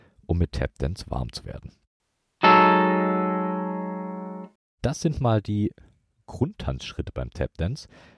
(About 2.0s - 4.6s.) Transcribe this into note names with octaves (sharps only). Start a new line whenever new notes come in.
F#3 G#3 D#4 A4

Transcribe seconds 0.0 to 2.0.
um mit Tapdance warm zu werden.